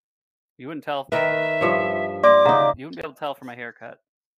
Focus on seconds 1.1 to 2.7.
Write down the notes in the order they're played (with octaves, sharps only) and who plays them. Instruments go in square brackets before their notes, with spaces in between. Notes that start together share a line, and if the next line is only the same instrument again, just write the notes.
[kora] D#3 A#4 B4 [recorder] E5
[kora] G2 F3 C#5
[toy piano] D5 E5 C6 [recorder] D6
[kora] C#3 D#4 [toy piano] F5 F#5 A#5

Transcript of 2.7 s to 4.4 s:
You wouldn't be able to tell from my haircut